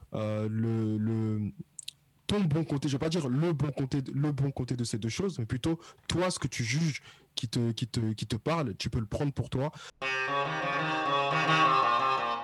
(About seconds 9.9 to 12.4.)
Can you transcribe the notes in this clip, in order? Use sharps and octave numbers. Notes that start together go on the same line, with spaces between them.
C3
C#3
C3 D#3
C#3 F3
C#3
C3 D#3
C#3
C3 D#3
C#3
C3 D#3
C3
A#2
C3
A#2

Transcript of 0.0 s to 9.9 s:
euh, le, le, ton bon côté, je vais pas dire le bon côté, le bon côté de ces deux choses, mais plutôt toi, ce que tu juges qui te, qui te, qui te parle, tu peux le prendre pour toi